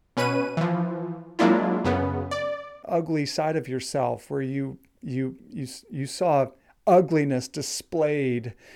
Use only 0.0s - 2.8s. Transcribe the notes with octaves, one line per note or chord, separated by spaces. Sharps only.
B2 C#4 B4 D#7
E3 F3
F#3 G#3 A#3 D4 E4 F4
F#2 C#3 B3
D5